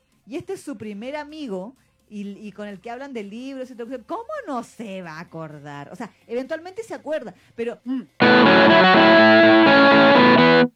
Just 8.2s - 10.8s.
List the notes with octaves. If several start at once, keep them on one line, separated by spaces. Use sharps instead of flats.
A2 B3
F#3 C#4
F#3 E4
F#4
A2 E4
A2
A2
A2 C#4
A2
A2 B3
E3 B3